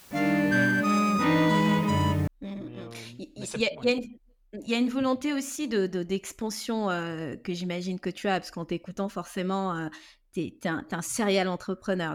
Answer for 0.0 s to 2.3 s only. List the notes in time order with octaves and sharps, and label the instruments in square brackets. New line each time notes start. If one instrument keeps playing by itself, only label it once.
[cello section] D#3 [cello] G3 D4 [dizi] F5
[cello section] B2 [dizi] G6
[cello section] F#3 [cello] G#3 [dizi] D#6
[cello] E3 B4 [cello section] C4 D4 D#4
[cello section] G#3 D#4 [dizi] B5
[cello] F#2 D3 [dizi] B5